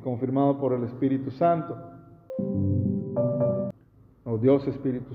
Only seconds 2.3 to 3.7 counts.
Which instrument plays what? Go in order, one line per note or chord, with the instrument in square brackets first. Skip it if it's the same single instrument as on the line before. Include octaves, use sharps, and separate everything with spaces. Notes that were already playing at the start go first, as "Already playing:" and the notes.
Already playing: [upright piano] C5
G3
G2
B2
G3
G3
B2 D5
B2
D5
G3